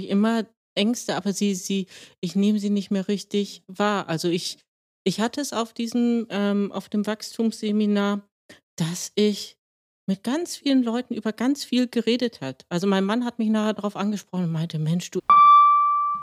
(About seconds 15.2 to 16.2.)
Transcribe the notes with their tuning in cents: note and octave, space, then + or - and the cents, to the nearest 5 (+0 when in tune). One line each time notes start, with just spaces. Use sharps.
D6 -10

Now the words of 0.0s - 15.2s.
ich immer Ängste, aber sie, sie, ich nehme sie nicht mehr richtig wahr. Also ich, ich hatte es auf diesem, ähm, auf dem Wachstumsseminar, dass ich mit ganz vielen Leuten über ganz viel geredet hat. Also mein Mann hat mich nachher darauf angesprochen und meinte, Mensch, du